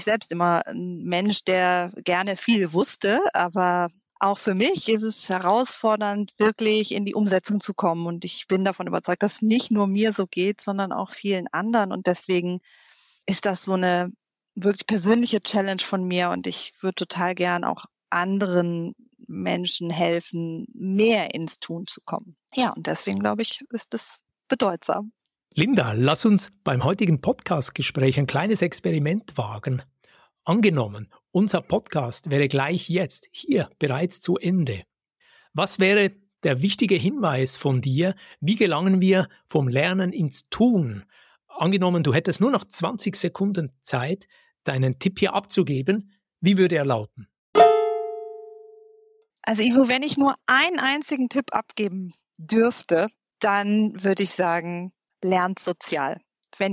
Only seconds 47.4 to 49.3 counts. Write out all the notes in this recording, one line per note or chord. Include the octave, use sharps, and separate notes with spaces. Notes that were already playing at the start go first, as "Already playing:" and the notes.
G#4 A4 F5